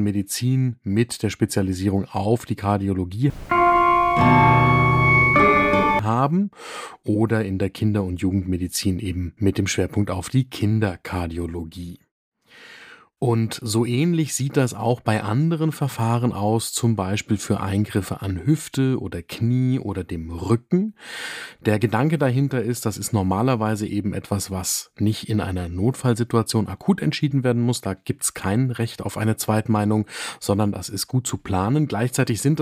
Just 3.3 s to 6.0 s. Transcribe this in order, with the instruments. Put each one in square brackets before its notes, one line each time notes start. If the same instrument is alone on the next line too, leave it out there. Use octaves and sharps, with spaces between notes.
[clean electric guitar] F4 [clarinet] C#6
[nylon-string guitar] D#2 B2 A5
[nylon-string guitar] D4 G#4 [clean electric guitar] D5
[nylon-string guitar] A4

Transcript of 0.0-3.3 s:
Medizin mit der Spezialisierung auf die Kardiologie